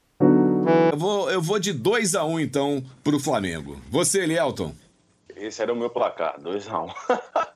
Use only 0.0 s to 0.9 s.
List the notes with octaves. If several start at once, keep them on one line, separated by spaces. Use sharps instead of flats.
D3 F#3 B3 D#4 F#4
E3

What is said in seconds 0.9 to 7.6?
eu vou, eu vou de 2x1 então pro Flamengo. Você, Elielton? Esse era o meu placar, 2x1.